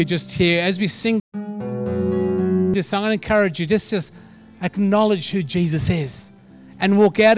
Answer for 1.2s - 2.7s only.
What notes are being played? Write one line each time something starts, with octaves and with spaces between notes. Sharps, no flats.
G#3
B2
F#2
C#4
F#3